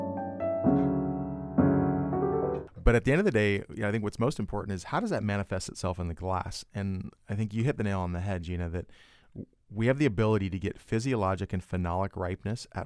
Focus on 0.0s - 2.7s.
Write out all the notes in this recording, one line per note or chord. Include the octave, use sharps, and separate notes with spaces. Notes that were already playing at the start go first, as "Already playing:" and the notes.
Already playing: G2 F#3 A3 C#4 C#5 D5 A5
G5
E5
D2 C#3 F#3 C#4
D2 C#3 F#3 C#4
F#4
G4
A4
B4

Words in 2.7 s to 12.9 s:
But at the end of the day, you know, I think what's most important is how does that manifest itself in the glass? And I think you hit the nail on the head, Gina, that w- we have the ability to get physiologic and phenolic ripeness at